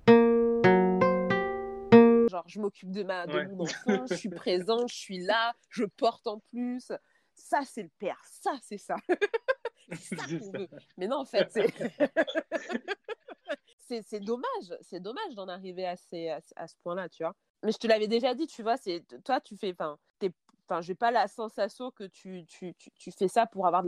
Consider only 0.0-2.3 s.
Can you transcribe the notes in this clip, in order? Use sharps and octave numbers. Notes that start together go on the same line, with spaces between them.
A#3
F#3
C5
G4
A#3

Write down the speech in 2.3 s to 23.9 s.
Genre, je m'occupe de ma, de Ouais. mon enfant, je suis présente, je suis là, je porte en plus. Ça, c'est le père. Ça, c'est ça. ça ça. Mais non, en fait, c'est c'est dommage, c'est dommage d'en arriver à, ces, à, à ce point-là, tu vois. Mais je te l'avais déjà dit, tu vois, c'est toi, tu fais, enfin, t'es, enfin, j'ai pas la sensation que tu, tu, tu, tu fais ça pour avoir de